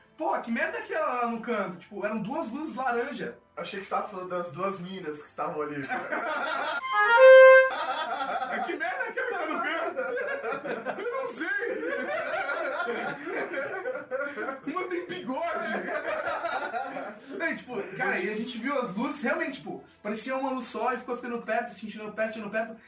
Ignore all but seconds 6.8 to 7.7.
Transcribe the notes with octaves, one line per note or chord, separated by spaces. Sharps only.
C6
G#4
A#4
C5